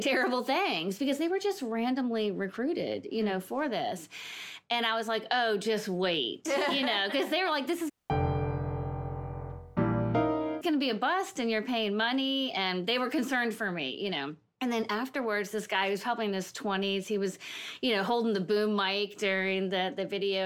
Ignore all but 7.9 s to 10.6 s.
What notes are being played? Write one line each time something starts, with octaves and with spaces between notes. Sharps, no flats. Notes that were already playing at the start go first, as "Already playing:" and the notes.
F1 D3 G5
A#1 A#2 E3 G3
C#4 D#4 E4 A#4 F5